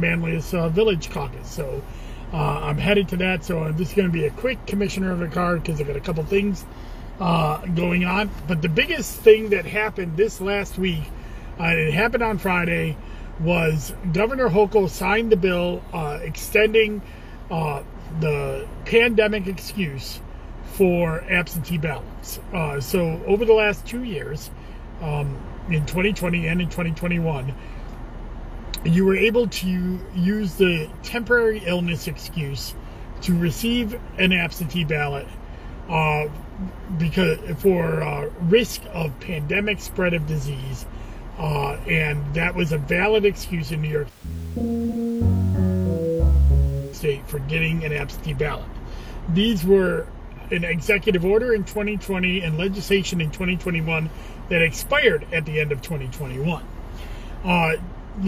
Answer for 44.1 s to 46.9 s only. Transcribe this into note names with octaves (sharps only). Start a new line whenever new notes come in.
E2
A#3
A#3
F#2
F#2
E3
C#2
C#3